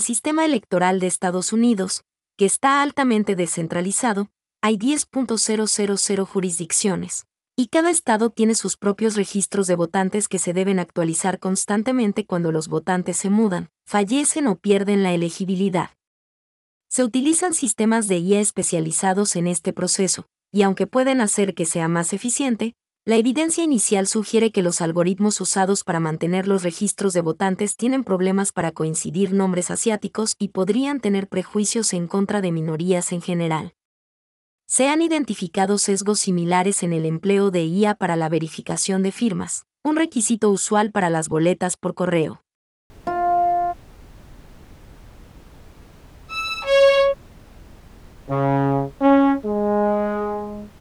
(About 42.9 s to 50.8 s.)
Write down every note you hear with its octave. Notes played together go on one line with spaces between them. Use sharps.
F4
E6
C#5
C#3
C#4
G#3